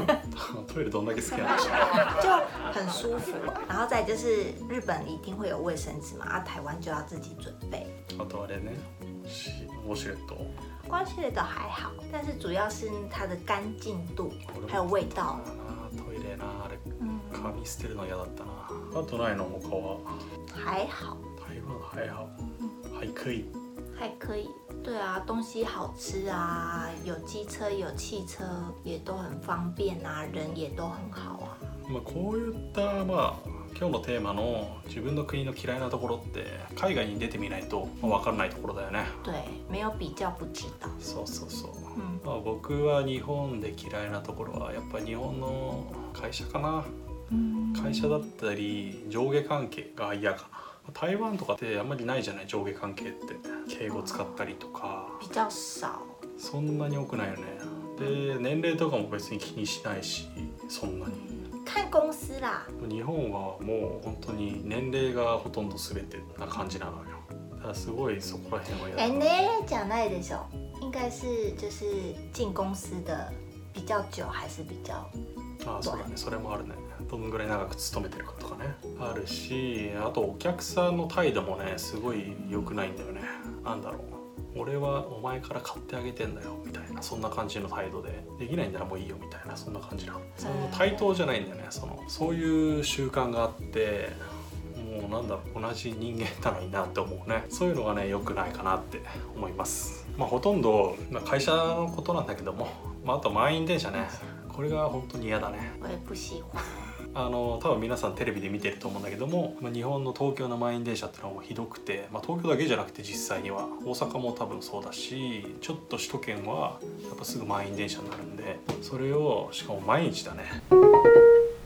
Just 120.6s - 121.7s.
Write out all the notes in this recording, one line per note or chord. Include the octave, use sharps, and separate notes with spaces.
F#4
G#4
A#5
A#4
A#4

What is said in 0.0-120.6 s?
对，トイレどんだけ好きなんでしょう就很舒服。然后再就是日本一定会有卫生纸嘛，啊，台湾就要自己准备。あとあれねシウォシュレット光切的倒还好，但是主要是它的干净度还有味道。なトイレなあれ嗯，紙捨てるの嫌だったなあとないの他は还好，台湾还好还可以还可以。对啊，东西好吃啊，有机车有汽车也都很方便啊，人也都很好啊。まあ、こういった、まあ、 今日のテーマの自分の国の嫌いなところって海外に出てみないとまあ分からないところだよね。对，没有比较不知道。そうそうそう、嗯まあ、僕は日本で嫌いなところはやっぱ日本の会社かな。嗯，会社だったり上下関係が嫌かな。台湾とかってあんまりないじゃない？上下関係って。敬語使ったりとか。比较少。そんなに多くないよね。で年齢とかも別に気にしないしそんなに看公司啦，日本はもう本当に年齢がほとんど全てな感じなのよ。だからすごいそこら辺は嫌哎，だ那讲那的时候，应该是就是进公司的比较久，还是比较ああそうだね。それもあるね。どのぐらい長く勤めてるかとかね。あるしあとお客さんの態度もねすごい良くないんだよね。なんだろう俺はお前から買ってあげてんだよみたいなそんな感じの態度でできないんならもういいよみたいなそんな感じな。その対等じゃないんだよねそのそういう習慣があってもうなんだろう同じ人間なのになって思うね。そういうのがね良くないかなって思います。まあほとんどまあ会社のことなんだけども、まあ、あと満員電車ね。これが本当に嫌だね。あの多分皆さんテレビで見てると思うんだけども、まあ、日本の東京の満員電車ってのはもうひどくて、まあ、東京だけじゃなくて実際には大阪も多分そうだしちょっと首都圏はやっぱすぐ満員電車になるんでそれをしかも毎日だね。